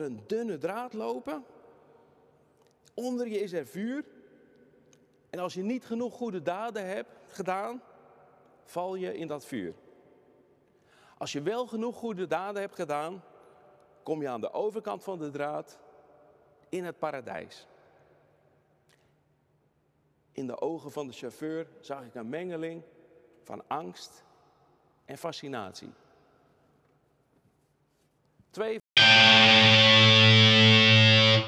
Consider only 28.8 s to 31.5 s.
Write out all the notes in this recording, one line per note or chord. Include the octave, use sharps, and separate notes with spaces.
A2 G5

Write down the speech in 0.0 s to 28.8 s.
een dunne draad lopen. Onder je is er vuur. En als je niet genoeg goede daden hebt gedaan, val je in dat vuur. Als je wel genoeg goede daden hebt gedaan, kom je aan de overkant van de draad in het paradijs. In de ogen van de chauffeur zag ik een mengeling van angst en fascinatie. Twee